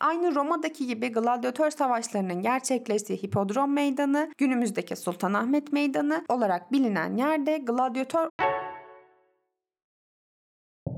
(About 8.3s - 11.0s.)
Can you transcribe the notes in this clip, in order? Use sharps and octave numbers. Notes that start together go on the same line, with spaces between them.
E4 F#4 A4 C#5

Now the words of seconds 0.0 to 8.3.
Aynı Roma'daki gibi gladyatör savaşlarının gerçekleştiği hipodrom Meydanı, günümüzdeki Sultanahmet Meydanı olarak bilinen yerde gladyatör